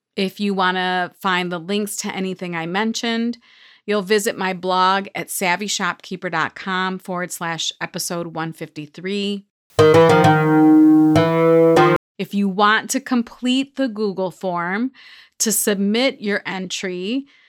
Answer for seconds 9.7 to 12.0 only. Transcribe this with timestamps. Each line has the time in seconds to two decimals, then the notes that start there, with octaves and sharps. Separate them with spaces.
9.79 D#3
9.94 E3
10.09 D#3 F3
10.24 D#3
11.16 E3
11.76 D#3 F3